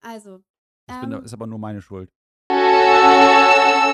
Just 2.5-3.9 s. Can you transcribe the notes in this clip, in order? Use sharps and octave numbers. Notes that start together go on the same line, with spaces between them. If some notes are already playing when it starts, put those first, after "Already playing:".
Already playing: C#4 F#4 A4
E6